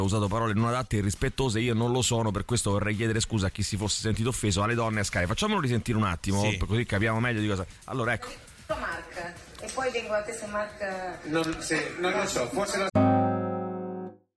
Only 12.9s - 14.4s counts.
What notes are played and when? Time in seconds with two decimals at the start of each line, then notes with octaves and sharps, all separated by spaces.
12.95 G#2 F#3 C4 C#5 D#5 G5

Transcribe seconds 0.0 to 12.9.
e ho usato parole non adatte e irrispettose io non lo sono per questo vorrei chiedere scusa a chi si fosse sentito offeso alle donne a Sky facciamolo risentire un attimo Sì. così capiamo meglio di cosa allora ecco Mark e poi vengo a te se Mark Non, sì, non lo so, forse lo